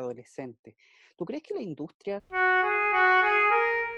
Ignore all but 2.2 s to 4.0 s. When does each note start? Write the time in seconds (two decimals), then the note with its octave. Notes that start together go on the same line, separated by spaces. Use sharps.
2.33 F#4
2.62 G#4
2.93 F#4
3.22 G#4
3.51 A#4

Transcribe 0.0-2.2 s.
adolescentes. ¿Tú crees que la industria